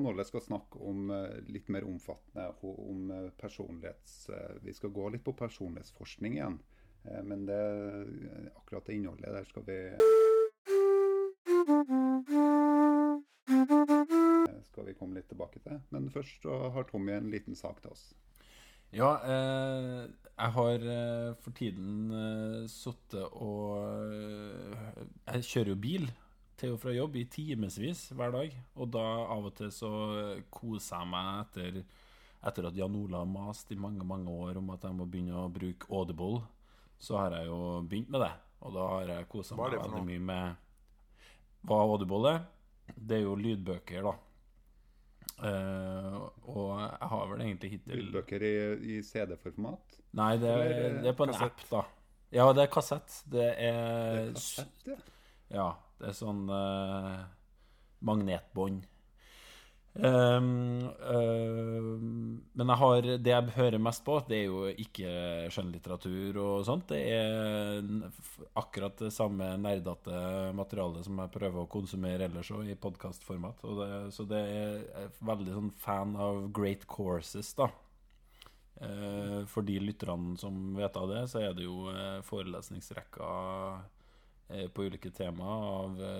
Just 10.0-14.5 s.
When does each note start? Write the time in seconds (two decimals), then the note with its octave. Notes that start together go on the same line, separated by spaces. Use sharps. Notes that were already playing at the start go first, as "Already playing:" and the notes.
Already playing: A4
10.68 G4
11.47 F4
11.67 D4
11.88 C4
12.28 D4
13.49 C4
13.69 D4
13.88 D4
14.09 E4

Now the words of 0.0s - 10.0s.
Nåle skal snakke om eh, litt mer omfattende om eh, personlighets... eh, Vi skal gå litt på personlighetsforskning igjen. Eh, Men det, akkurat det innholdet der skal vi,